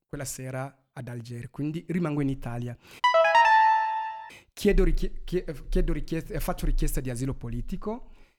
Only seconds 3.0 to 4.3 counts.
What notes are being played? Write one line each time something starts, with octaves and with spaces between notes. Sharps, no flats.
B5
E5
G#5
A#5
A5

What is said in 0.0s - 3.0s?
quella sera ad Algeri, quindi rimango in Italia.